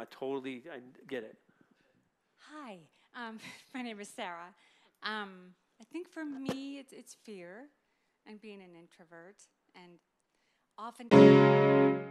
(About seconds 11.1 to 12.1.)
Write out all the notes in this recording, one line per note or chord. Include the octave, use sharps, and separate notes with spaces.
C#3 F#3 G#3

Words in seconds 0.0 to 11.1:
I totally I get it. Hi, um, my name is Sarah. Um, I think for me, it's, it's fear and being an introvert and often